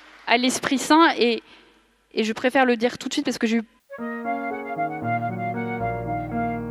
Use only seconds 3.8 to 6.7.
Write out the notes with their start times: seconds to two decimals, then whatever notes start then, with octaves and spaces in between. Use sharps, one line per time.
3.90 C#5
3.98 A#3 D#5
4.25 C#4 F5
4.50 G#4 F#5
4.64 F5
4.76 D#3 F5
4.89 F#5
5.02 A#2 F5
5.20 F5
5.28 F#3 F#5
5.37 F5
5.54 A#3 F#5
5.80 A#1 F5
6.05 D#3 F5
6.27 F#5
6.31 A#3 F5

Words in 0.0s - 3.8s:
à l'Esprit Saint et, et, je préfère le dire tout de suite parce que j'ai eu